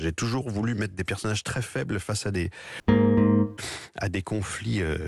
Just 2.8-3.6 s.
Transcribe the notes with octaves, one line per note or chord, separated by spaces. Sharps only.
G#2 A#3
G#2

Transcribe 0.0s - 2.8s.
J'ai toujours voulu mettre des personnages très faibles face à